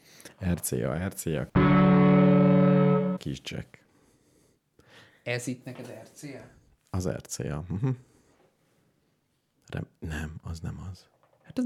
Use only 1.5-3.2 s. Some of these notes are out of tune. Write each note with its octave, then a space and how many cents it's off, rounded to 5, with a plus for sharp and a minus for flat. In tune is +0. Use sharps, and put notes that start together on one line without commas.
D3 -30 F#3 +0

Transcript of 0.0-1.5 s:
RCA, RCA,